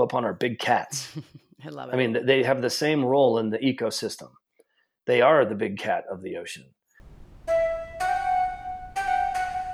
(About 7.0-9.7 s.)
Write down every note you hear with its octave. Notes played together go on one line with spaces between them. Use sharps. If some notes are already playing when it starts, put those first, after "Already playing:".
E5
F#5
G5
F#5
G5
F#5
F#5